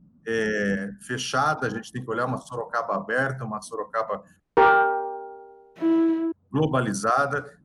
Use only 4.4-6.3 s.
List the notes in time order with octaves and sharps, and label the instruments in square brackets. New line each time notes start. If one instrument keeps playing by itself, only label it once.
[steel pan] G4 A#4
[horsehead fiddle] E4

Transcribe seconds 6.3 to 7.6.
globalizada,